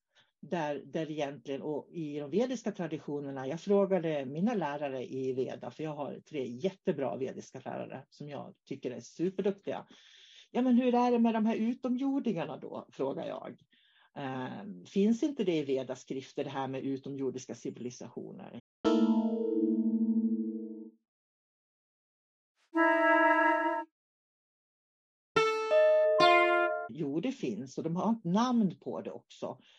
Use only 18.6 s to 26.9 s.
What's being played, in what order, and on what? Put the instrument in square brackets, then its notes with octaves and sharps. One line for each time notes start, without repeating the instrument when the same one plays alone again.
[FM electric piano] A3 A#3 D#4 E4 A4 A#4
[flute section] D#4 E4 A#5
[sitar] A4
[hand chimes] D#5
[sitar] F4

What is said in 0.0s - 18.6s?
Där, där egentligen, och i de vediska traditionerna, jag frågade mina lärare i Veda, för jag har tre jättebra vediska lärare som jag tycker är superduktiga. Ja, men hur är det med de här utomjordingarna då, frågar jag. Eh, finns inte det i vedaskrifter, det här med utomjordiska civilisationer?